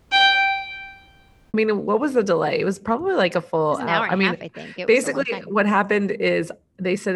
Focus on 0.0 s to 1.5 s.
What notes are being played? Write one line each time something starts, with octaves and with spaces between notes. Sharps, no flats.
G5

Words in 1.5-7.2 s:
mean, what was the delay? It was probably like a full an hour. hour and I mean, a half, I think. It was a long basically what happened is they said